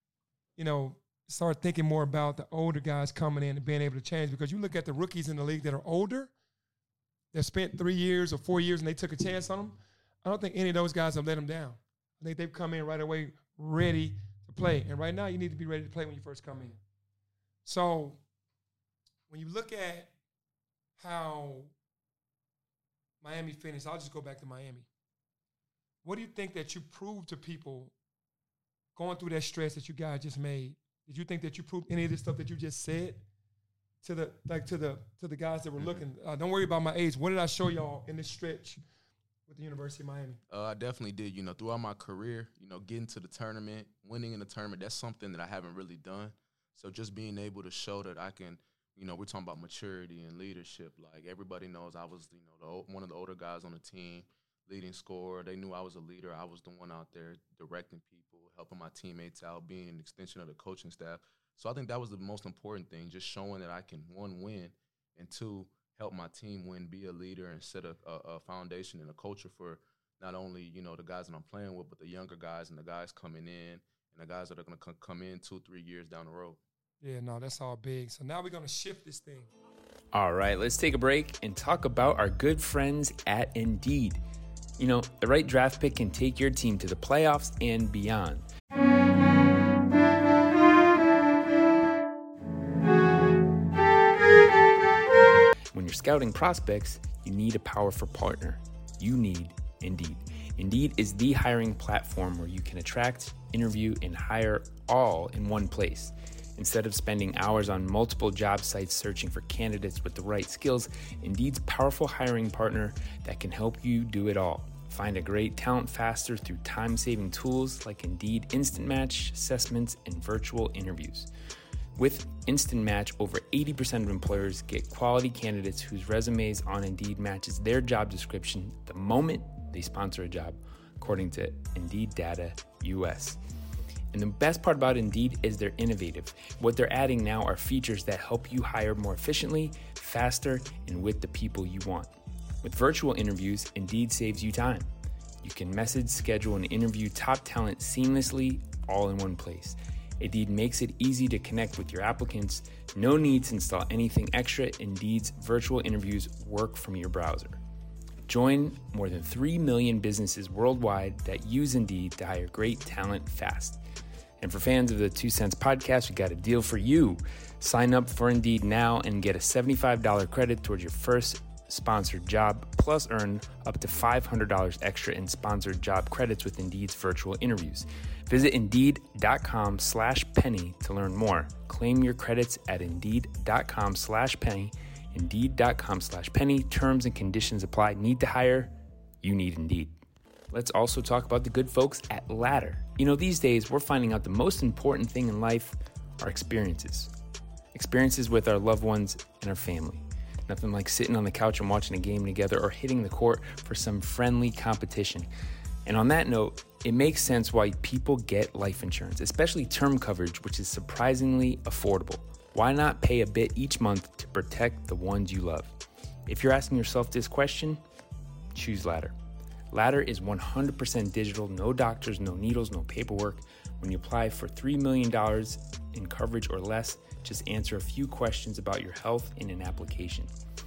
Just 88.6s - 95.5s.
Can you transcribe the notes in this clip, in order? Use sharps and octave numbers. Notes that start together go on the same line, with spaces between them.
G2 D#3 F#3 B3 C#4
B3 C#4
D4 E4
D4 E4
D#4 F4
D4 E4
D4 E4
F2 C#3 E3 A3
F#4 G#4
G4 A4
G#4 A#4
G4 A4
G4 A4
A#4 C5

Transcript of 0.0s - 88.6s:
you know, start thinking more about the older guys coming in and being able to change because you look at the rookies in the league that are older, that spent three years or four years and they took a chance on them. I don't think any of those guys have let them down. I think they've come in right away ready to play. And right now, you need to be ready to play when you first come in. So when you look at how Miami finished, I'll just go back to Miami. What do you think that you proved to people going through that stress that you guys just made? Did you think that you proved any of this stuff that you just said to the like to the to the guys that were looking? Uh, don't worry about my age. What did I show y'all in this stretch with the University of Miami? Uh, I definitely did. You know, throughout my career, you know, getting to the tournament, winning in the tournament, that's something that I haven't really done. So just being able to show that I can, you know, we're talking about maturity and leadership. Like everybody knows, I was, you know, the, one of the older guys on the team, leading scorer. They knew I was a leader. I was the one out there directing people, helping my teammates out, being an extension of the coaching staff. So I think that was the most important thing, just showing that I can one win and two help my team win, be a leader, and set a, a, a, foundation and a culture for not only you know the guys that I'm playing with, but the younger guys and the guys coming in and the guys that are going to come in two, three years down the road. Yeah, no, that's all big. So now we're going to shift this thing. All right, let's take a break and talk about our good friends at Indeed. You know, the right draft pick can take your team to the playoffs and beyond.